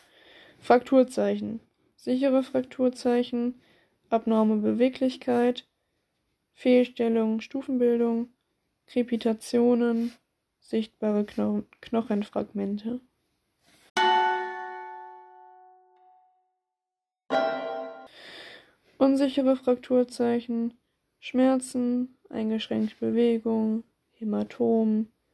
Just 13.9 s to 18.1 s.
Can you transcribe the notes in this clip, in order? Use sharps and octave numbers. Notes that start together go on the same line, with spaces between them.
F#4 A5
C4 A#4 E5 G5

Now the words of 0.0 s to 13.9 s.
Frakturzeichen. Sichere Frakturzeichen, abnorme Beweglichkeit, Fehlstellung, Stufenbildung, Krepitationen, sichtbare Kno Knochenfragmente.